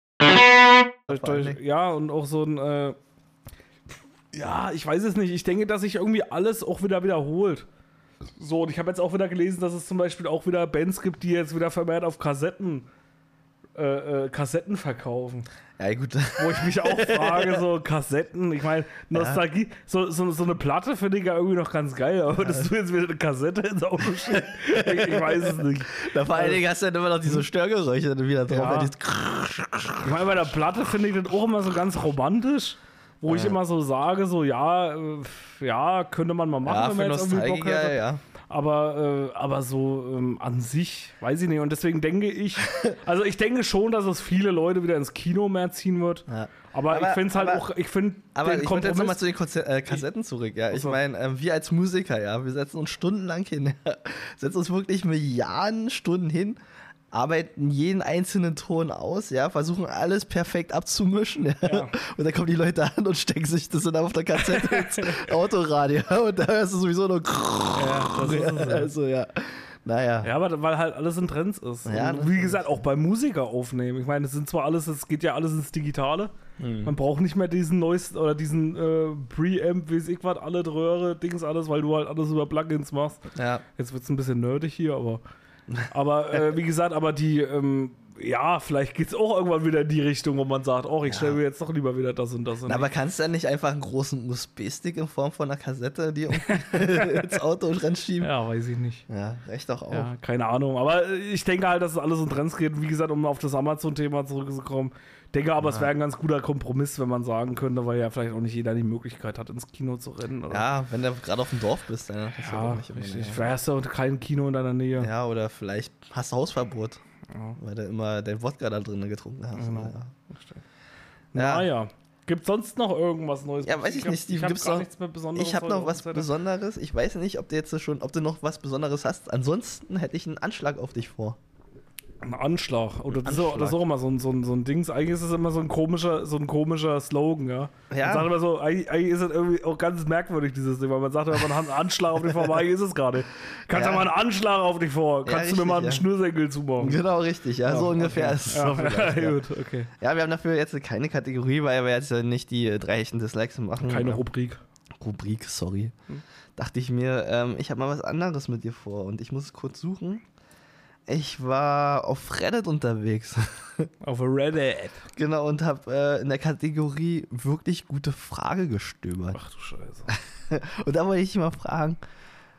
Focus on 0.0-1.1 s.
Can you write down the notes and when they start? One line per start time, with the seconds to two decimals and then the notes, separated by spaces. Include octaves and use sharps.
0.21 D3
0.28 F#3
0.36 B3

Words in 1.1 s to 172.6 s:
durch, durch, ja, und auch so ein, äh, ja, ich weiß es nicht. Ich denke, dass sich irgendwie alles auch wieder wiederholt. So, und ich habe jetzt auch wieder gelesen, dass es zum Beispiel auch wieder Bands gibt, die jetzt wieder vermehrt auf Kassetten, äh, äh, Kassetten verkaufen. ja, gut. Wo ich mich auch frage, so Kassetten, ich meine, Nostalgie, so, so, so eine Platte finde ich ja irgendwie noch ganz geil, aber dass du jetzt wieder eine Kassette ins Auto schickst, ich, ich weiß es nicht. Da vor allen Dingen hast du dann immer noch diese Störgeräusche dann wieder drauf. Ja. Ja. Ich meine, bei der Platte finde ich das auch immer so ganz romantisch, wo ich immer so sage, so ja, äh, ja, könnte man mal machen, wenn man jetzt irgendwie Bock hätte. ja. Aber, äh, aber so ähm, an sich, weiß ich nicht. Und deswegen denke ich, also ich denke schon, dass es viele Leute wieder ins Kino mehr ziehen wird. Ja. Aber, Aber- ich finde es halt aber- auch, ich finde Aber den ich wollte jetzt nochmal zu den Konzer äh, Kassetten zurück, ja. Ich meine, ähm, wir als Musiker, ja, wir setzen uns stundenlang hin, setzen uns wirklich Milliarden Stunden hin, arbeiten jeden einzelnen Ton aus, ja, versuchen alles perfekt abzumischen, ja. Ja. Und dann kommen die Leute an und stecken sich das dann auf der Kassette ins Autoradio und da hörst du sowieso nur Ja, das ist es, ja. also ja. Naja. Ja, aber weil halt alles in Trends ist. Ja, wie gesagt, auch bei Musiker aufnehmen. Ich meine, es sind zwar alles, es geht ja alles ins Digitale. Man braucht nicht mehr diesen neuesten oder diesen äh, Preamp, wie ich was, alle Röhre, Dings, alles, weil du halt alles über Plugins machst. Ja. Jetzt wird es ein bisschen nerdig hier, aber. Aber äh, wie gesagt, aber die, ähm, ja, vielleicht geht es auch irgendwann wieder in die Richtung, wo man sagt, oh, ich stelle mir jetzt doch lieber wieder das und das und Na, aber kannst du dann nicht einfach einen großen USB-Stick in Form von einer Kassette die irgendwie ins Auto reinschieben? Ja, weiß ich nicht. Ja, recht doch auch. Ja, keine Ahnung. Aber ich denke halt, dass es alles in Trends geht. Wie gesagt, um auf das Amazon-Thema zurückzukommen. denke aber, es wäre ein ganz guter Kompromiss, wenn man sagen könnte, weil ja vielleicht auch nicht jeder die Möglichkeit hat, ins Kino zu rennen. Oder? Ja, wenn du gerade auf dem Dorf bist, dann hast du ja doch nicht richtig. Vielleicht hast du kein Kino in deiner Nähe. Ja, oder vielleicht hast du Hausverbot, Ja. weil du immer dein Wodka da drinnen getrunken hast. Genau. Ja. Naja. Gibt sonst noch irgendwas Neues? Ja, weiß ich hab- nicht, Steve, Ich habe noch- nichts mehr Besonderes. Ich heute noch was. Besonderes. Ich weiß nicht, ob du jetzt schon, ob du noch was Besonderes hast. Ansonsten hätte ich einen Anschlag auf dich vor. Ein Anschlag. Oder das, Ist auch, Anschlag. das ist auch immer so ein, so, ein, so ein Dings. Eigentlich ist es immer so ein komischer, so ein komischer Slogan, ja. Ja. Man sagt immer so, eigentlich, eigentlich ist es irgendwie auch ganz merkwürdig, dieses Ding, weil man sagt immer, man hat einen Anschlag auf dich vor, aber eigentlich ist es gerade. Kannst Ja. du mal einen Anschlag auf dich vor? Kannst du mir richtig, mal einen ja. Schnürsenkel zubauen? Genau, richtig. Ja, so ungefähr ist es. Ja, ja. gut, okay. ja, wir haben dafür jetzt keine Kategorie, weil wir jetzt ja nicht die äh, drei echten Dislikes machen. Keine Ja. Rubrik. Rubrik, sorry. Dachte ich mir, ähm, ich habe mal was anderes mit dir vor und ich muss es kurz suchen. Ich war auf Reddit unterwegs. Auf Reddit. genau, und habe äh, in der Kategorie wirklich gute Frage gestöbert. Ach du Scheiße. Und da wollte ich dich mal fragen,